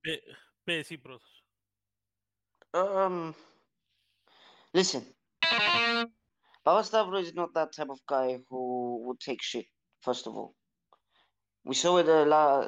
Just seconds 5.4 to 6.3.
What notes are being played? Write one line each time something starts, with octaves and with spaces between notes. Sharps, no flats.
E4
A#3
G#3
F4
A#3